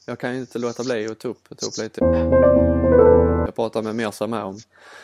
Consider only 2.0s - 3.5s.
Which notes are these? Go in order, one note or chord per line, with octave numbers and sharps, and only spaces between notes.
E2 C5
C3 C5
D5
E2
E2 C5
B4
A4
B4
E2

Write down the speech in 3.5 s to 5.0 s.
Jag pratade med Mirza med om,